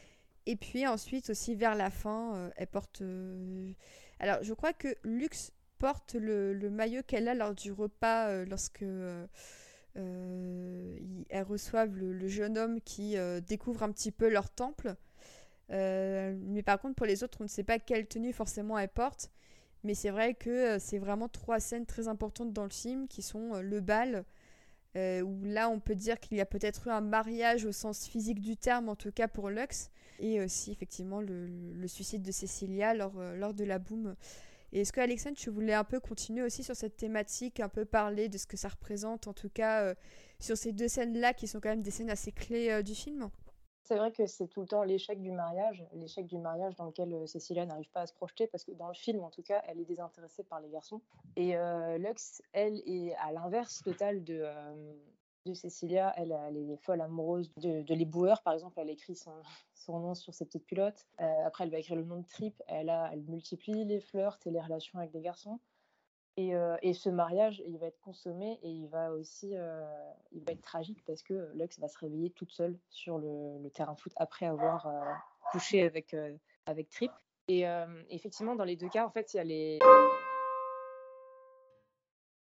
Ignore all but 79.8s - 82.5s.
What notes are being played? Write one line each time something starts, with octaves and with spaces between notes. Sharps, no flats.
C5 C6 D#6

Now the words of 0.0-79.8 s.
Et puis ensuite aussi vers la fin, elle porte... Alors je crois que Lux porte le, maillot qu'elle a lors du repas lorsque... elles reçoivent le, jeune homme qui découvre un petit peu leur temple. Euh, mais par contre, pour les autres, on ne sait pas quelle tenue forcément elle porte. Mais c'est vrai que euh, c'est vraiment trois scènes très importantes dans le film qui sont euh, le bal, où là on peut dire qu'il y a peut-être eu un mariage au sens physique du terme, en tout cas pour Lux, et aussi effectivement le, suicide de Cecilia lors, lors de la boum. Et est-ce que Alexandre, tu voulais un peu continuer aussi sur cette thématique, un peu parler de ce que ça représente, en tout cas sur ces deux scènes-là qui sont quand même des scènes assez clés du film? C'est vrai que c'est tout le temps l'échec du mariage, l'échec du mariage dans lequel euh, Cécilia n'arrive pas à se projeter parce que dans le film, en tout cas, elle est désintéressée par les garçons. Et euh, Lux, elle, est à l'inverse total de, euh, de Cécilia. Elle, elle, est folle amoureuse de, de l'éboueur, par exemple. Elle écrit son, son nom sur ses petites culottes. après, elle va écrire le nom de Trip. Elle, a, multiplie les flirts et les relations avec des garçons. Euh, et, ce mariage, il va être consommé et il va aussi euh, il va être tragique parce que Lux va se réveiller toute seule sur le, terrain foot après avoir euh, couché avec, avec Trip. Et effectivement, dans les deux cas, en fait, y a